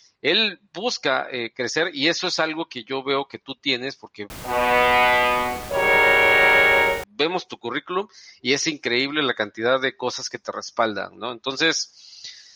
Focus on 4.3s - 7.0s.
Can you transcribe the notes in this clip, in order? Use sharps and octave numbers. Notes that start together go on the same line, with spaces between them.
B2 B3
F#3 G3 D#4 G#4 A#4 C#5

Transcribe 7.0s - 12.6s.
vemos tu currículum y es increíble la cantidad de cosas que te respaldan, ¿no? Entonces,